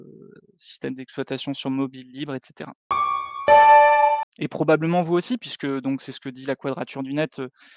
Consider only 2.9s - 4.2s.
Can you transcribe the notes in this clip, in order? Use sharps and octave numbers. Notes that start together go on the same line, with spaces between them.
C#6 D6
D5 A5